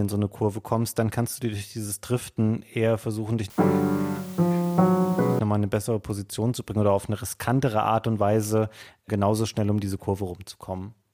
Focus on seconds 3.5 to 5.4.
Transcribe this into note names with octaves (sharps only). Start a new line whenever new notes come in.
G2 D3 F#3 G3
F3
F#3
B2 G#3 C#4 F#4 B4